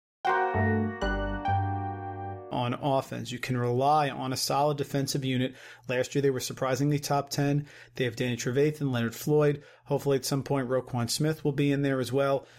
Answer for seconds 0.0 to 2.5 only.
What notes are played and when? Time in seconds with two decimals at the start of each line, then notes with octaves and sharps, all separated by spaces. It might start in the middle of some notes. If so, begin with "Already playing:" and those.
0.25 A#3 F#4 C5 F#5 G5
0.54 G2 A3
1.01 G1 G3 D4 F#6
1.45 G2 G5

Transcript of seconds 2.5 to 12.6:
on offense. You can rely on a solid defensive unit. Last year they were surprisingly top 10. They have Danny Trevathan, Leonard Floyd. Hopefully at some point Roquan Smith will be in there as well.